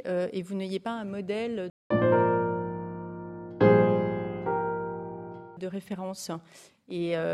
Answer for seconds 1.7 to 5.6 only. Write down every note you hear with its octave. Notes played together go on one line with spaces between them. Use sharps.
A#1 G#2 F3 D5
C5
A#4 D5
A#1 G#2 G3 G#4 C5
G4 A#4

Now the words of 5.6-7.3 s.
de référence. Et